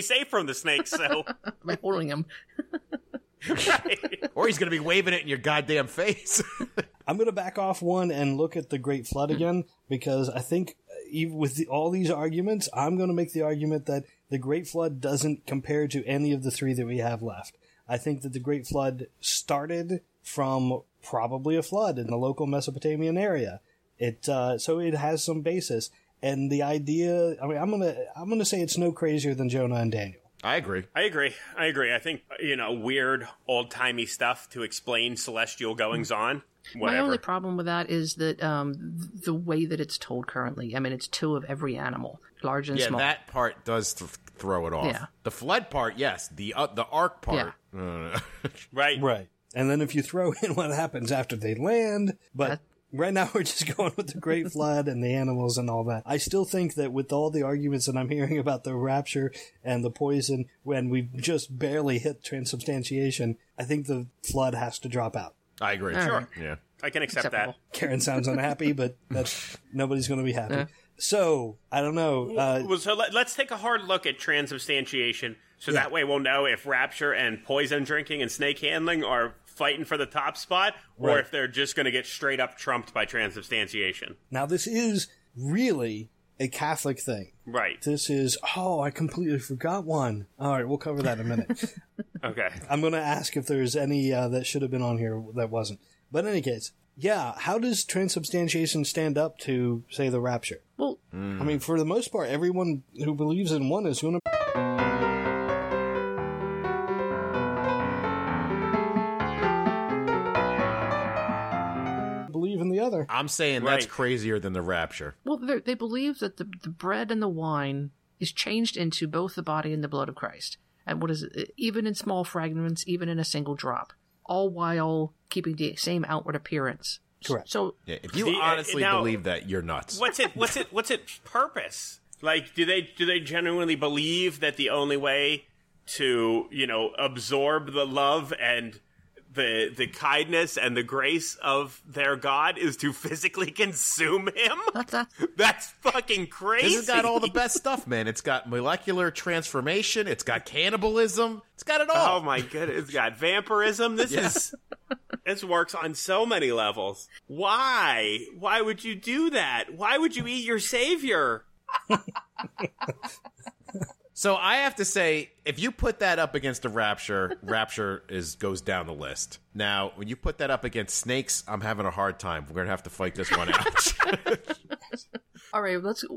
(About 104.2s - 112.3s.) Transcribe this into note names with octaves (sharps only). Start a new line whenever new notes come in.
E5
D#5
D5
C#5
B2 C5
C2 B4
G3 A#4
C2 C5
C2 C#5
C#5
G3 C5
G3 B4
D#2
G3
G3 F#4
G3
C5
F1
B2 B4
B2
C5
B4
F#1
F#1 A4
E2
G3
A4
A3 G#4
A3
D2
G#4
F3 G4
A3 G4
C3 G#4
A#4
F#3 A4
A#4
B1 B4
A2 C#5
B1 C#5
D5
C#5
A2
D#5
A2
F2 F5
C3
F#5
G#3